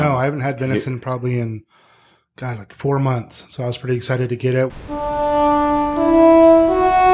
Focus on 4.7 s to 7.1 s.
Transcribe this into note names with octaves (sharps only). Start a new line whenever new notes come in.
D4
E4
F#4